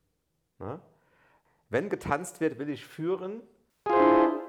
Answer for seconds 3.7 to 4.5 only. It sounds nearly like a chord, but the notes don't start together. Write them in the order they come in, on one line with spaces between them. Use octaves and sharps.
G#4 F4 C5 E4 D4